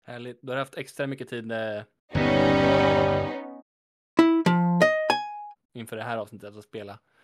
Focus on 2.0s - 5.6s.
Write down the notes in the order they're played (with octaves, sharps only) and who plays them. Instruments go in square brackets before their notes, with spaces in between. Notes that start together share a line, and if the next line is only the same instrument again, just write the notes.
[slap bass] G1 D#2 A#2 [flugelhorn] G3 [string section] B3 C#4 D#4
[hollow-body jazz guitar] E4
F3
D#5
G#5